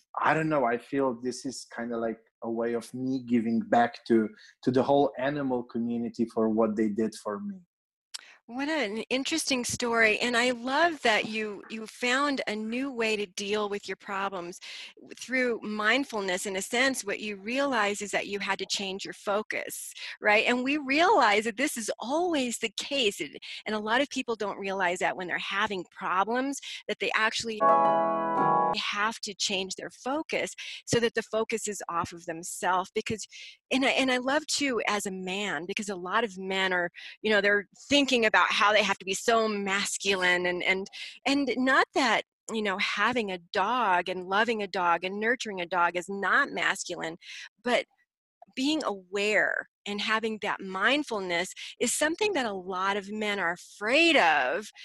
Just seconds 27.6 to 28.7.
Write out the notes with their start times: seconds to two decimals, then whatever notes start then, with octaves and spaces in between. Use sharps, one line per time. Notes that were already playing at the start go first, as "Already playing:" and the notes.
Already playing: E3 G#3 B3 C#4 B4 C#5
27.69 E5
27.85 B5
28.35 D#3 F#3 C#4 E4